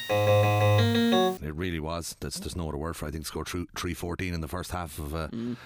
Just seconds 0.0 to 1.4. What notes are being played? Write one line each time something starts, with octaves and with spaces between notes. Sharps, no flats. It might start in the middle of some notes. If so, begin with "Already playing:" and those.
Already playing: A#5
G#2
G#2
G#2
G#2
A#3
A#3
F#3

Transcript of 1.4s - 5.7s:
It really was. That's there's no other word for. It. I think scored three fourteen in the first half of a mm.